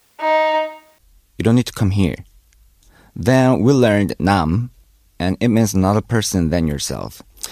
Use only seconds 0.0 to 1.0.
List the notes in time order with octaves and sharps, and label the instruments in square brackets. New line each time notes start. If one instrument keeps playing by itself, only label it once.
[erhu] D#4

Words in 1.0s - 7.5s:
You don't need to come here. Then we learned 남, and it means another person than yourself.